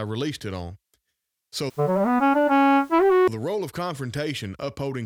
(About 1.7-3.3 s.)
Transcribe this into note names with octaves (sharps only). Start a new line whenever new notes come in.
D3
F#3
G3
B3
C#4
D4
C#4
E4
G4
F#4